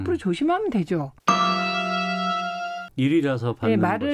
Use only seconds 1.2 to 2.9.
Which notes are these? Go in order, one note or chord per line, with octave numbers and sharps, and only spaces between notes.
F#3 F4 G4 E5 F5 D6